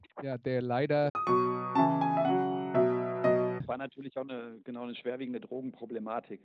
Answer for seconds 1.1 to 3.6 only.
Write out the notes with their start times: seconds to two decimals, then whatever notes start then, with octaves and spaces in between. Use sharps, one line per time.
1.15 D#6
1.27 B2 F#3 C#6
1.75 C#3 E3 A5
2.01 G#5
2.17 E5
2.25 C#3 F#3 F#5
2.74 B2 F#3 E5
3.24 B2 F#3 D#5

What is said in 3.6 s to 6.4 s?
Das war natürlich auch eine genau eine schwerwiegende Drogenproblematik.